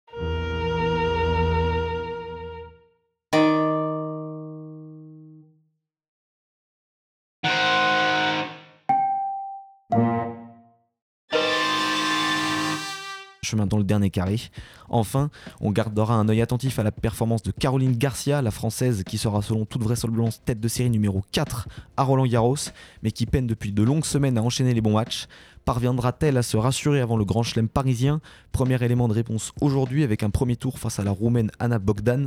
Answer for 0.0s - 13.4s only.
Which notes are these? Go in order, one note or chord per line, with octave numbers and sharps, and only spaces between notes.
A#1 E2 A#4
D#3 D5
D#3 C5 F#5
G5
A#2 F5
D#3 G4 B4 C5 D#5 A6